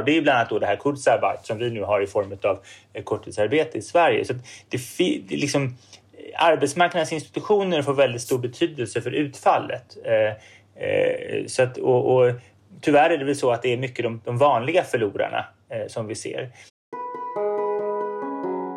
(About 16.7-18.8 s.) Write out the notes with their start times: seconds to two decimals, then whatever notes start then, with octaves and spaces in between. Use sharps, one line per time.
16.93 B4
17.14 B4
17.36 G#3
17.58 B4
17.79 G#3
18.01 B4
18.22 C#4
18.43 F#3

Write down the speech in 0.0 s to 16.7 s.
Och det är bland annat då det här Kurzarbeit som vi nu har i form av eh, korttidsarbete i Sverige. Så det, det liksom, arbetsmarknadens institutioner får väldigt stor betydelse för utfallet. Eh, så att, och, och, tyvärr är det väl så att det är mycket de, de vanliga förlorarna Eh, som vi ser.